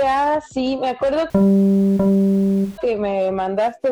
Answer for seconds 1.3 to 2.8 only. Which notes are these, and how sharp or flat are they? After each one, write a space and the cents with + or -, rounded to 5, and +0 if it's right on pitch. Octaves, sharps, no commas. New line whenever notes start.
G3 +0
G3 -5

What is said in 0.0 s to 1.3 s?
ah, sí, me acuerdo